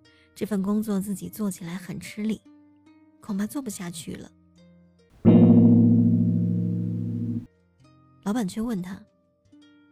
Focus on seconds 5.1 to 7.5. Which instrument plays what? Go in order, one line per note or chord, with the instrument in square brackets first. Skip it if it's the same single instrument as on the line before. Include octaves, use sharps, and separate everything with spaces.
[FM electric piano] A2 F3 A#3 B3 D#4